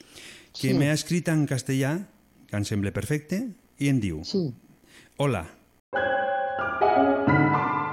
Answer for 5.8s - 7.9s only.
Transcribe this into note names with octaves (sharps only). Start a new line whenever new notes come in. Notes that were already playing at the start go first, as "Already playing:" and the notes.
C5 C#5 G5 F#6 G#6
D6 F6
G#4 D#5 E5 F#5 G#5
C#4
D3 D#4 B5 F6 B6
A5 C6 D6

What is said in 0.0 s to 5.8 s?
que Sí. m'ha escrit en castellà, que em sembla perfecte, i em diu Hola,